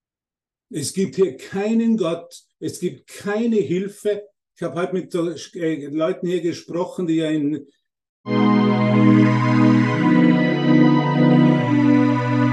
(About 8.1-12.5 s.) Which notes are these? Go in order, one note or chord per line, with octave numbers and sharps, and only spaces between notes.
B2 G#3 B3 D#4 C6
B5
D3 F3 B3 D#4
B5
B2 B3 D4 B5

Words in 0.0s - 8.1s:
Es gibt hier keinen Gott, es gibt keine Hilfe, ich habe heute mit äh, Leuten hier gesprochen, die ja in